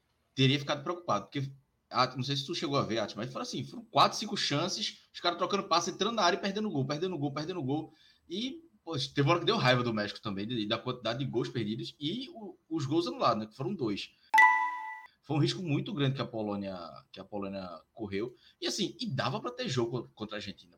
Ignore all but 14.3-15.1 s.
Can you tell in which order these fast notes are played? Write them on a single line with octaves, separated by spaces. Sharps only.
A5 B6 B5